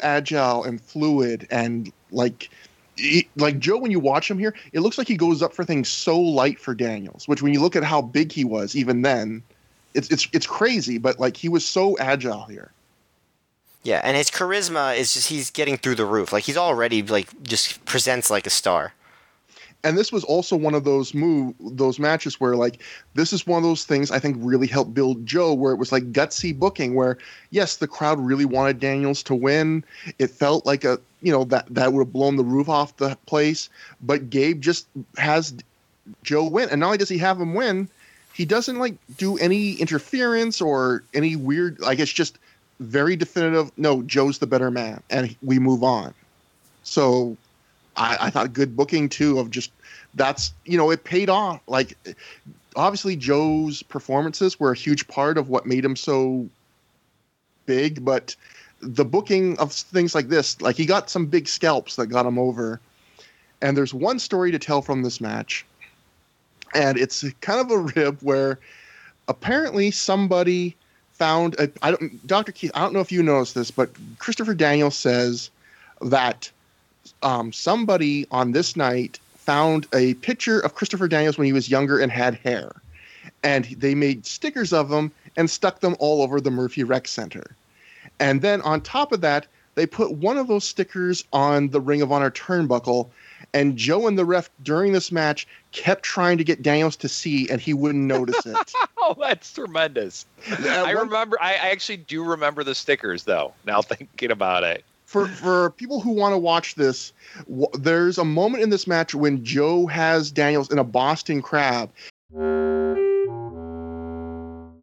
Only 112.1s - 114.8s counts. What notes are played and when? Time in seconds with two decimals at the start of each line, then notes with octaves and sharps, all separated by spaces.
112.32 D#2
112.94 G4
113.26 A#2
113.50 E2